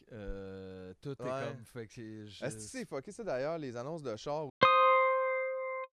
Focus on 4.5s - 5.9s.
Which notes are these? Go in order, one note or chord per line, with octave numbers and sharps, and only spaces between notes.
C5 D#6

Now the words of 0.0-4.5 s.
Euh, tout Ouais. est comme. Fait que c'est- je- Est-ce que c'est fucké ça d'ailleurs, les annonces de char où